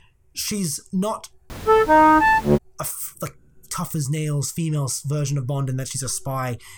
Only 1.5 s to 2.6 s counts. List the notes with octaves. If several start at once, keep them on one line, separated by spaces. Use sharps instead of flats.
A4
D#4
A5
D2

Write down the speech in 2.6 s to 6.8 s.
a f- like tough as nails female version of Bond in that she's a spy,